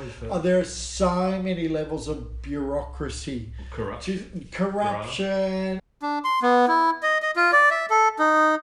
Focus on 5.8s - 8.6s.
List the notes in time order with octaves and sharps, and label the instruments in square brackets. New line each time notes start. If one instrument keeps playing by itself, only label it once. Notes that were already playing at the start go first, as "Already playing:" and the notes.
[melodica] D4
C6
B3
E4
D#5
D#5
F4
D5
E5
A4
D#4